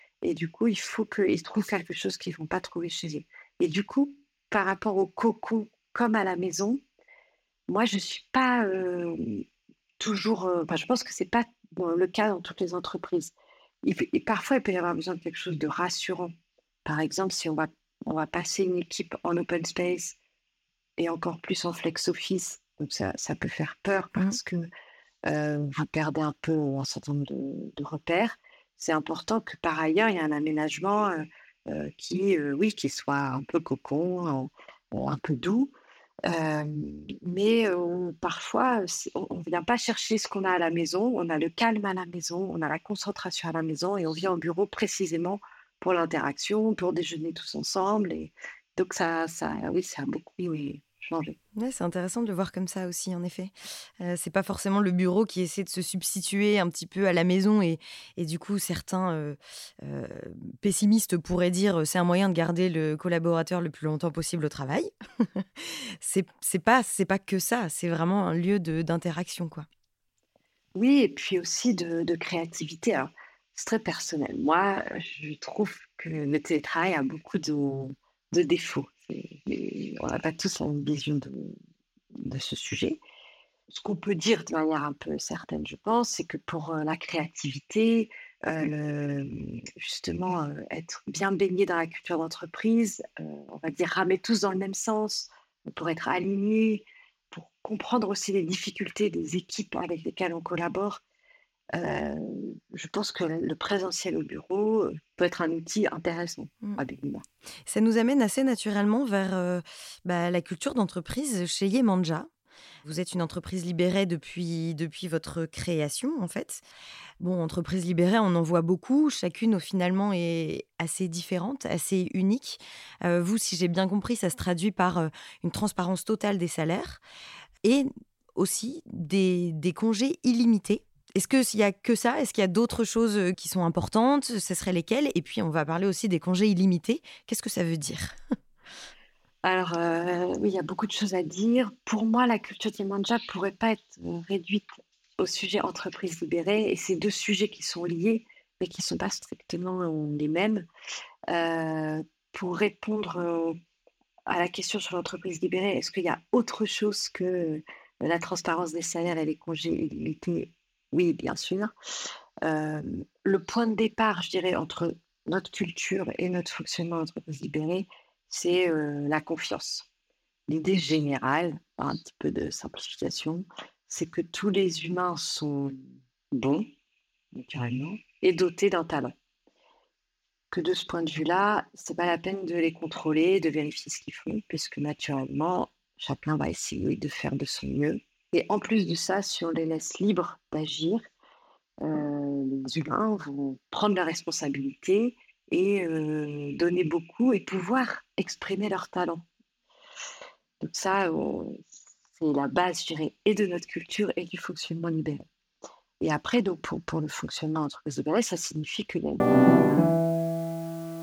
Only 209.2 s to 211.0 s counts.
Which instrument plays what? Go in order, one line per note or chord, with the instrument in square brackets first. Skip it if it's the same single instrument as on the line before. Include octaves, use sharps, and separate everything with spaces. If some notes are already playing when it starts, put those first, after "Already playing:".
Already playing: [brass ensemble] B1 B2 G3 B3 D4
[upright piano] C3
E3
D3
D3
E3